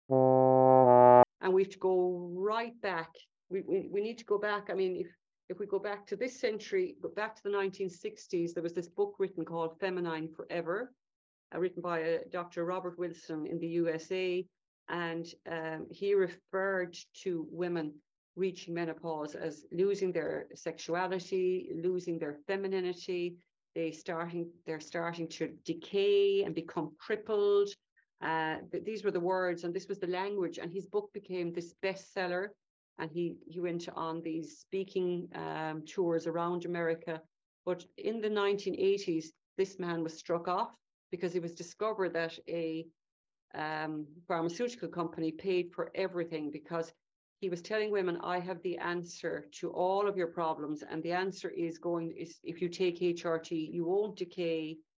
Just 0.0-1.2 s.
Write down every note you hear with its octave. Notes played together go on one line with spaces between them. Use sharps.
C3
B2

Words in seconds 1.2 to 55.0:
And we have to go right back we, we, we need to go back. I mean, if if we go back to this century, go back to the 1960s, there was this book written called Feminine Forever, uh, written by uh, Dr. Robert Wilson in the USA. And um, he referred to women reaching menopause as losing their sexuality, losing their femininity. They starting, they're starting to decay and become crippled. Uh, these were the words, and this was the language. And his book became this bestseller and he he went on these speaking um, tours around America. But in the 1980s, this man was struck off because it was discovered that a um, pharmaceutical company paid for everything because he was telling women, I have the answer to all of your problems. And the answer is going, is if you take HRT, you won't decay,